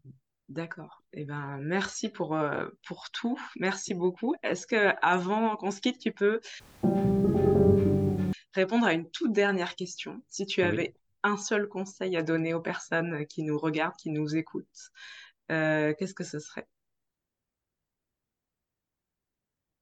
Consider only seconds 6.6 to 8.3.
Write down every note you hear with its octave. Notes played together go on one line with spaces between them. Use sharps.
F3 G3 G4
C2
F#1 G#3 G#4
G3 G4
F#1 G#3 G#4
G3 G4
G2
D3
F#3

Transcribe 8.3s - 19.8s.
répondre à une toute dernière question? Si tu avais un seul conseil à donner aux personnes qui nous regardent, qui nous écoutent, euh, qu'est-ce que ce serait?